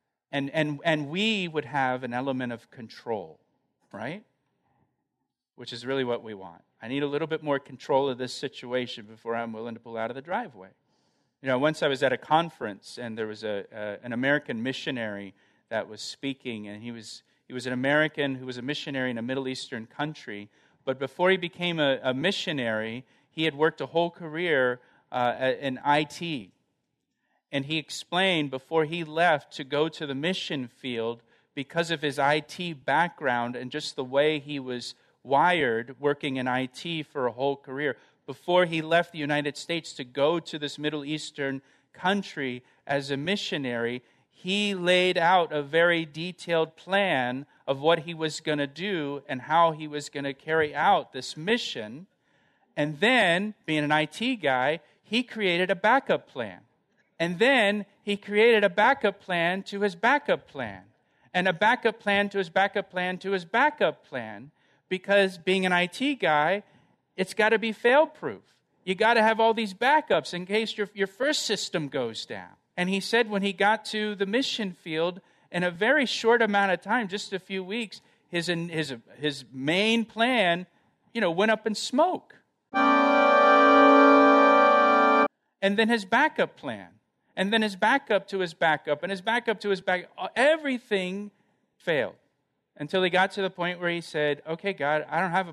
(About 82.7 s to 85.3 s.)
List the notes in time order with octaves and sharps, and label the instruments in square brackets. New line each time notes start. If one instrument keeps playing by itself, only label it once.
[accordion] A3 B3 C#4 D5 G5